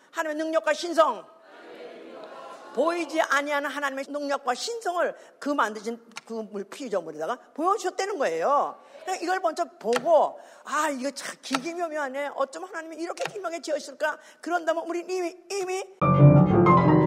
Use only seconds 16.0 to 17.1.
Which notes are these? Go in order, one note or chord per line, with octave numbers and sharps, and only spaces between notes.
F#1 D6
F2 D3
B1
A2 F3
F1 C6
B5
D#3 F#3 A#5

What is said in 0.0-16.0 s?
하나님의 능력과 신성. 보이지 아니하는 하나님의 능력과 신성을 그 만드신 그 물 피조물에다가 보여주셨다는 거예요. 이걸 먼저 보고 아 이거 참 기기묘묘하네. 어쩜 하나님이 이렇게 기묘하게 지으실까? 그런다면 우리 이미 이미